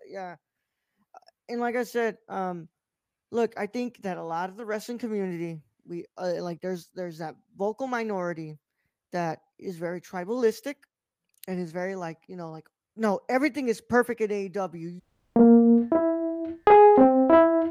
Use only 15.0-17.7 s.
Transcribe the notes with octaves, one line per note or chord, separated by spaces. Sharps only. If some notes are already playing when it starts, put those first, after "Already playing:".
A#3
E4
G#4
C4
E4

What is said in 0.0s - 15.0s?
Yeah, Uh, and like I said, um, look, I think that a lot of the wrestling community, we uh, like, there's there's that vocal minority that is very tribalistic and is very like you know like no, everything is perfect in AEW.